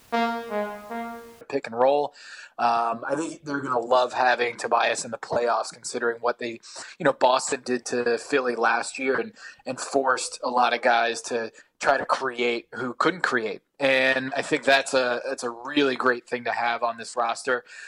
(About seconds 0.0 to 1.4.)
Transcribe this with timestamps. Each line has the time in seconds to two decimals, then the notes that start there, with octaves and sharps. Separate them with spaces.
0.13 A#3
0.51 G#3
0.90 A#3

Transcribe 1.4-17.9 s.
a pick and roll. Um, I think they're going to love having Tobias in the playoffs, considering what they, you know, Boston did to Philly last year and, and forced a lot of guys to try to create who couldn't create. And I think that's a that's a really great thing to have on this roster.